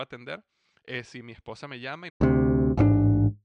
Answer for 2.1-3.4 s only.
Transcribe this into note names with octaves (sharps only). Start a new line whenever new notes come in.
D2 C3
A1 G#2 C4 D4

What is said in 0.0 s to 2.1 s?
atender es si mi esposa me llama y